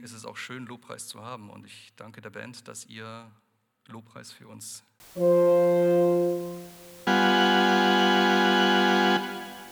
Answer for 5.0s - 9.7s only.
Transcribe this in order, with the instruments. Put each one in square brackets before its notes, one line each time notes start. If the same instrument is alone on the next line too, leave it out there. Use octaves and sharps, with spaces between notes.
[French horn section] F3 C5
[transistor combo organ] G3 B3 F4 F#5 G#5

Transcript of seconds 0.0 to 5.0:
ist es auch schön, Lobpreis zu haben. Und ich danke der Band, dass ihr Lobpreis für uns